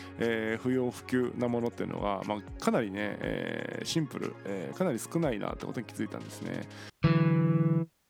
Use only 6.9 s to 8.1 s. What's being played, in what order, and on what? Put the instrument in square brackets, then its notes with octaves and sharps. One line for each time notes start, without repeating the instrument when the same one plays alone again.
[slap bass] D3 F#3 [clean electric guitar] E3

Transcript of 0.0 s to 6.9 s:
え不要不急なものっていうのが、まあ、かなりね、えシンプル、えかなり少ないなってことに気づいたんですね、